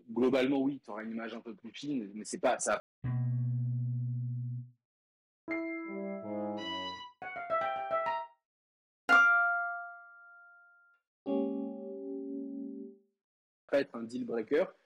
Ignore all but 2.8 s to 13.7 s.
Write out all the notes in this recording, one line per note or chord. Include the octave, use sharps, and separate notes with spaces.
B2 A#3
E4 C7
G3
G#2
F#2 B5
F#5
F5
E5
G5
G5
E5
A#5
F5 D6
G#3 A#3 C#4 G4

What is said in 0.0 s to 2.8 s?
globalement oui, tu auras une image un peu plus fine, mais c'est pas, ça va